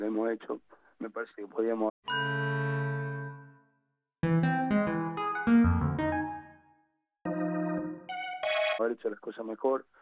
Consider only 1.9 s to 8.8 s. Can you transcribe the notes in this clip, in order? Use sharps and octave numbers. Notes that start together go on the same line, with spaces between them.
C#3 A3 B5 F#6 G6
E3
C4
G#3
E3
G#4
F#5
A#3
F2
D2
D#4
G#5
F3 D#4
F#5
D#5 E5 F#5 G#5 C#6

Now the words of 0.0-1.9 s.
hemos hecho. Me parece que podíamos